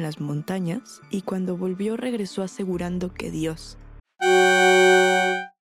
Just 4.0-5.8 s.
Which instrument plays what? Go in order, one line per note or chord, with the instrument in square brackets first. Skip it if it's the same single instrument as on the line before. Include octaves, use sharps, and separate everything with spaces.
[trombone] F#3 [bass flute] F#4 [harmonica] F#5 G5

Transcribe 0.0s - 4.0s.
las montañas y cuando volvió regresó asegurando que Dios